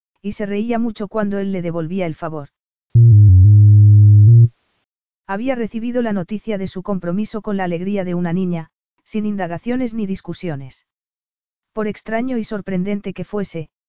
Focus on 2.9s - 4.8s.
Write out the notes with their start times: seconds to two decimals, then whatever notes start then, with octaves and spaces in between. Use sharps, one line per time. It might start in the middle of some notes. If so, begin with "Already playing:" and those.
2.95 A#2
3.12 G#2
3.28 F#2
3.45 G#2
4.27 A#2